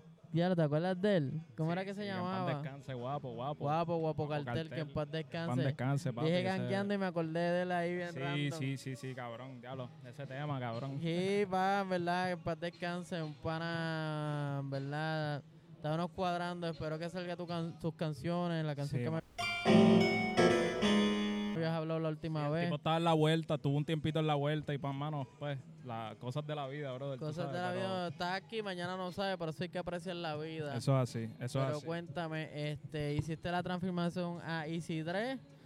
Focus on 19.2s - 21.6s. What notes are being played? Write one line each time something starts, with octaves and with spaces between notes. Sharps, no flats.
F5 C6 D6
A1 C3 F3 G3
F#5
B2 F3 A#3 E4 A4
D4 B4
G#3 D4 D#4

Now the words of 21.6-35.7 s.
habías hablado la última el vez. tipo estaba en la vuelta, tuvo un tiempito en la vuelta y pues, mano, pues, las cosas de la vida, brother. Cosas de la sabes, pero vida, estás aquí, mañana no sabes, eso hay que apreciar la vida. Eso es así, eso Pero es así. cuéntame, este, hiciste la transformación a Easy 3,